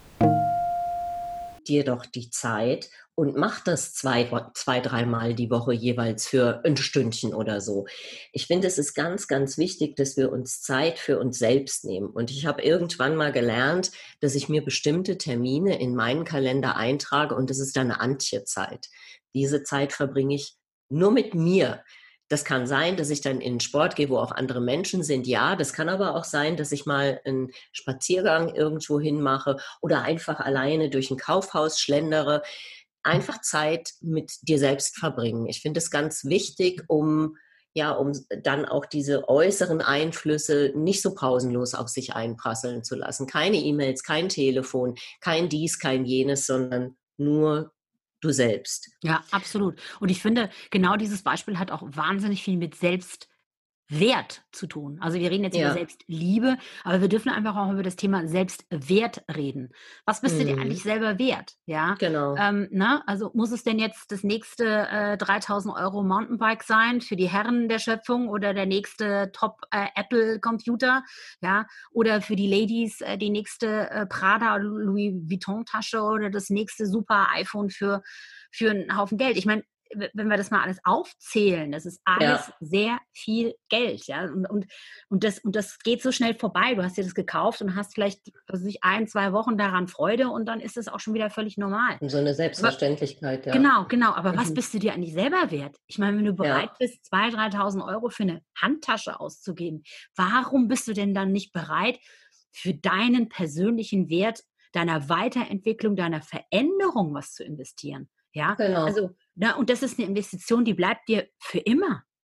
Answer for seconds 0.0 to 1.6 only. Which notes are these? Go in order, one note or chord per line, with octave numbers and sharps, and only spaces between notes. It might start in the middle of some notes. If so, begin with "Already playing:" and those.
A2 D#3 F5